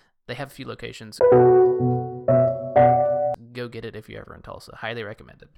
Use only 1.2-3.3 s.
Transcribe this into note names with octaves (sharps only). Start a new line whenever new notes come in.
B4
B2 F#4 A4
B2
B2 C#5 E5
B2 D5 F#5